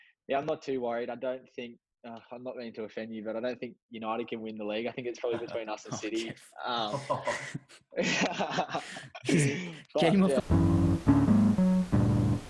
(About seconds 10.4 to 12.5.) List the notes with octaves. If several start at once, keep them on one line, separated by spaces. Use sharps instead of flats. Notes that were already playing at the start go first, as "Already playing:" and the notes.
G#1 F#2 E3 C#4
D2 A2 C#4 D4
G#2 F#3 G#3 A#3
F#3
D2 G2 A#2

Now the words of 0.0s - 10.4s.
yeah, I'm not too worried. I don't think uh, I'm not meaning to offend you, but I don't think United can win the league. I think it's probably between us and City. Um, Get him off yeah.